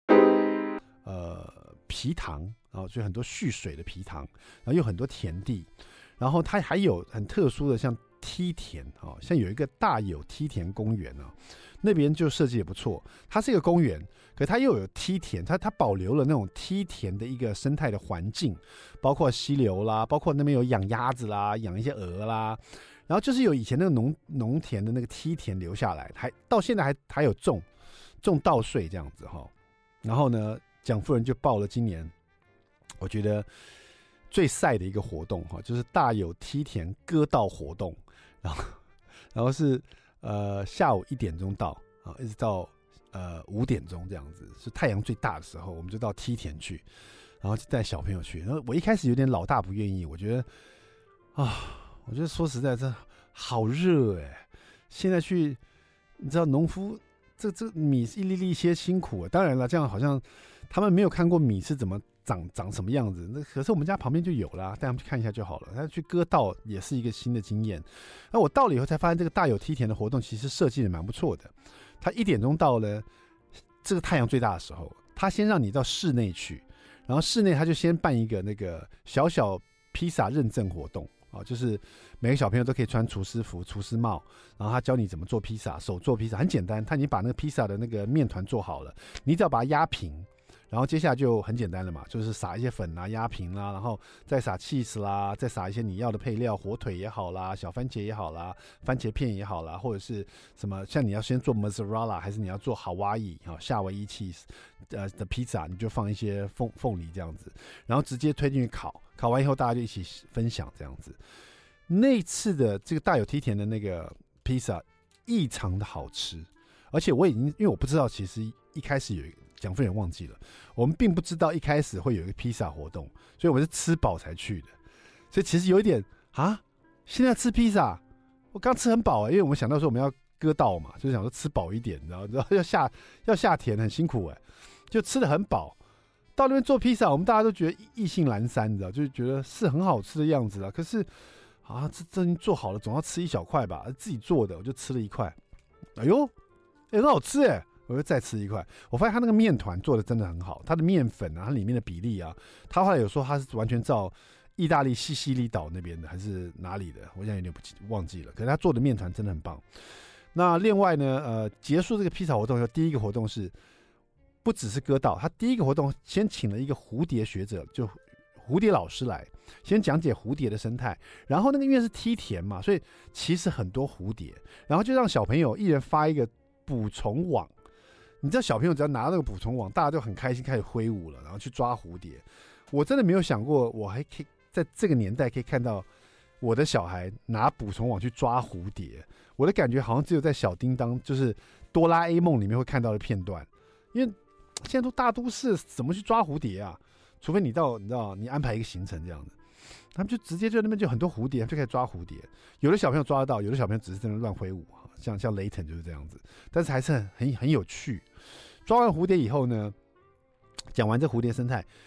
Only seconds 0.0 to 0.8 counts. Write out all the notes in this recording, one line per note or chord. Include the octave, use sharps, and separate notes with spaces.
G#3 C4 D#4 G4 B4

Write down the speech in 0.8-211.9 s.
呃皮塘，然后就很多蓄水的皮塘，然后有很多田地，然后它还有很特殊的像。梯田啊，像有一个大有梯田公园啊，那边就设计也不错。它是一个公园，可它又有梯田，它它保留了那种梯田的一个生态的环境，包括溪流啦，包括那边有养鸭子啦，养一些鹅啦，然后就是有以前那个农农田的那个梯田留下来，还到现在还还有种种稻穗这样子哈。然后呢，蒋夫人就报了今年，我觉得。最晒的一个活动哈，就是大有梯田割稻活动，然后，然后是呃下午一点钟到啊，一直到呃五点钟这样子，是太阳最大的时候，我们就到梯田去，然后就带小朋友去。然后我一开始有点老大不愿意，我觉得啊，我觉得说实在这好热哎，现在去你知道农夫这这米一粒粒些辛苦，当然了，这样好像他们没有看过米是怎么。长长什么样子？那可是我们家旁边就有啦，带他们去看一下就好了。他去割稻也是一个新的经验。那我到了以后才发现，这个大有梯田的活动其实设计的蛮不错的。他一点钟到了，这个太阳最大的时候，他先让你到室内去，然后室内他就先办一个那个小小披萨认证活动啊，就是每个小朋友都可以穿厨师服、厨师帽，然后他教你怎么做披萨，手做披萨很简单。他已经把那个披萨的那个面团做好了，你只要把它压平。然后接下来就很简单了嘛，就是撒一些粉啊，压平啦，然后再撒 cheese 啦，再撒一些你要的配料，火腿也好啦，小番茄也好啦，番茄片也好啦，或者是什么，像你要先做 mozzarella，还是你要做 Hawaii 夏威夷 cheese 呃的披萨，你就放一些凤凤梨这样子，然后直接推进去烤，烤完以后大家就一起分享这样子。那次的这个大有梯田的那个披萨异常的好吃，而且我已经因为我不知道，其实一开始有一个。蒋夫人忘记了，我们并不知道一开始会有一个披萨活动，所以我们是吃饱才去的。所以其实有一点啊，现在吃披萨，我刚吃很饱啊、因为我们想到说我们要割稻嘛，就是想说吃饱一点，你知道，然后要下要下田很辛苦哎、就吃得很饱。到那边做披萨，我们大家都觉得意兴阑珊，你知道，就是觉得是很好吃的样子啊。可是啊，这这做好了，总要吃一小块吧，自己做的，我就吃了一块，哎呦，欸、很好吃哎、我又再吃一块，我发现他那个面团做的真的很好，它的面粉啊，它里面的比例啊，他后来有说他是完全照意大利西西里岛那边的，还是哪里的？我现在有点不记忘记了。可是他做的面团真的很棒。那另外呢，呃，结束这个披萨活动以后，第一个活动是不只是割稻，他第一个活动先请了一个蝴蝶学者，就蝴蝶老师来先讲解蝴蝶的生态。然后那个因为是梯田嘛，所以其实很多蝴蝶，然后就让小朋友一人发一个捕虫网。你知道小朋友只要拿那个捕虫网，大家都很开心，开始挥舞了，然后去抓蝴蝶。我真的没有想过，我还可以在这个年代可以看到我的小孩拿捕虫网去抓蝴蝶。我的感觉好像只有在小叮当，就是 哆啦 A 梦里面会看到的片段。因为现在都大都市，怎么去抓蝴蝶啊？除非你到，你知道，你安排一个行程这样子，他们就直接就那边就很多蝴蝶，就开始抓蝴蝶。有的小朋友抓得到，有的小朋友只是在那乱挥舞哈，像像雷腾就是这样子，但是还是很很很有趣。抓完蝴蝶以后呢，讲完这蝴蝶生态，